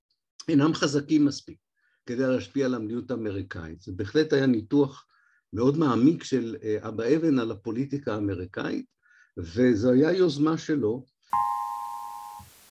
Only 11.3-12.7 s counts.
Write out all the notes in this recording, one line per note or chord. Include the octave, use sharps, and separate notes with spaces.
G#5 A#5 C6